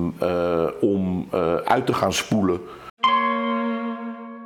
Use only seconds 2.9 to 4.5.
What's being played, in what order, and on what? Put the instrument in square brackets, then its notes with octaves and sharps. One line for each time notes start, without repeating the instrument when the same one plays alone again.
[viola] A#3 [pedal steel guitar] C#5 C6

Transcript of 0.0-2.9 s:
eh, om uit te gaan spoelen.